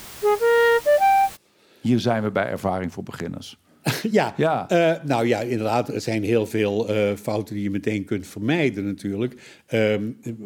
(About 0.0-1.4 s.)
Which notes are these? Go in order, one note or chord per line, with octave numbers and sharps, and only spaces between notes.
G#4
A#4
D5
G5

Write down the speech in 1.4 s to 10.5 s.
Hier zijn we bij Ervaring voor Beginners. ja, Ja. eh, nou ja, inderdaad, er zijn heel veel fouten die je meteen kunt vermijden natuurlijk. Ehm,